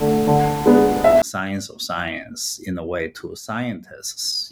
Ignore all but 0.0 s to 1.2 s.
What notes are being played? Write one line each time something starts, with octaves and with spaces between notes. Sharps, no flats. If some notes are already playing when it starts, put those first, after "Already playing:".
Already playing: D3 A3 D4
D3
G#3 B3 D4
E5